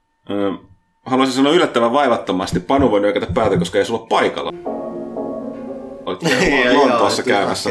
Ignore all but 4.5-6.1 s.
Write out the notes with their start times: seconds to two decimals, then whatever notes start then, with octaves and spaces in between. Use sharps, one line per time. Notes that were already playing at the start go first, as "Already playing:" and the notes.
Already playing: F3
4.65 A#3 C#4 G#4 D#5
4.91 F3
5.16 A#3 C#4 G#4 D#5
5.41 C4
5.67 G4 C#5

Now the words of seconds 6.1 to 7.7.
Olit vielä Lontoossa käymässä.